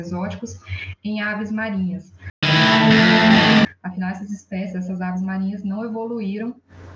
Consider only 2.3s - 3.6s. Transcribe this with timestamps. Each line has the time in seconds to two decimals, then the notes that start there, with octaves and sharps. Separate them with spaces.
2.43 D#3 A3 E4 A4
2.90 F2 A3
3.30 G#2 D#3 D6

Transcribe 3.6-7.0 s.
Afinal, essas espécies, essas aves marinhas não evoluíram